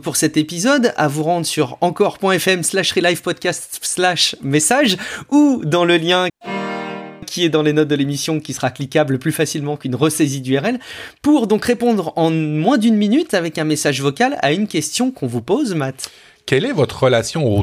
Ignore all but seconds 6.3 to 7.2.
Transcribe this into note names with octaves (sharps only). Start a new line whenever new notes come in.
D#3 G3 A#3 F4